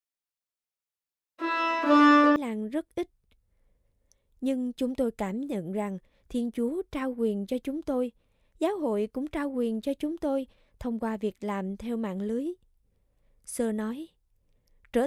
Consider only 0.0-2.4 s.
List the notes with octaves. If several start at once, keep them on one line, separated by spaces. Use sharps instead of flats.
E4
D4 D5